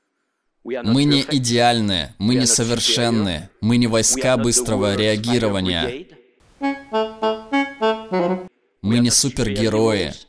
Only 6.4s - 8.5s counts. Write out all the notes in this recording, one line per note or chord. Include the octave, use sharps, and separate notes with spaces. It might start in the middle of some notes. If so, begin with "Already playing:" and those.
C#4
A3
A3
C#4
A3
F#3
F3
F#3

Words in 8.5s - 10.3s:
мы не супергерои,